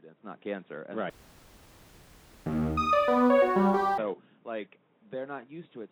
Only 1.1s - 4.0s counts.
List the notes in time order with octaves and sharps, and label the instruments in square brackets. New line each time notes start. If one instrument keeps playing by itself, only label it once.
[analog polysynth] D#2
D#6
D5
B3
C#5
F#4
G3
G4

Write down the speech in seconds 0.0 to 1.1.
It's not cancer, and Right.